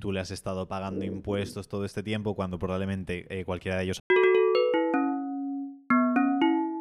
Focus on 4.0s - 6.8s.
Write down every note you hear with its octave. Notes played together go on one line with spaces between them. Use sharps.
F#4
A4
F#4
A4
B4
E4
C#4
B3
C#4
E4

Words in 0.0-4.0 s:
tú le has estado pagando impuestos todo este tiempo, cuando probablemente eh, cualquiera de ellos